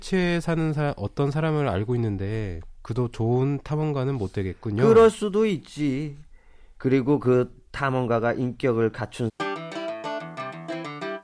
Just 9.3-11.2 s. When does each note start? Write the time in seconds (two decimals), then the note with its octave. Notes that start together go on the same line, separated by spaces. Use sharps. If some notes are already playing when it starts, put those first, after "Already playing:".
9.40 G3 D4 G4
9.56 E3
9.72 G3 E4
9.88 A2
10.04 A3 D4
10.20 E2
10.37 C3 G3
10.52 E2
10.68 E3 C4 E4
10.85 D3
11.01 G3 E4 G4